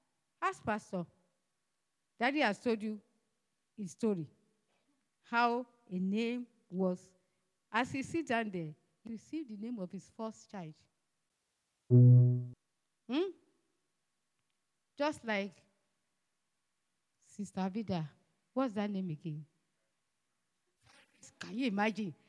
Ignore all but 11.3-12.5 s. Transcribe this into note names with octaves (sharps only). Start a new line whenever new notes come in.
B2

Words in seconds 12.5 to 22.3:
Hmm? Just like Sister Vida. What's that name again? Can you imagine?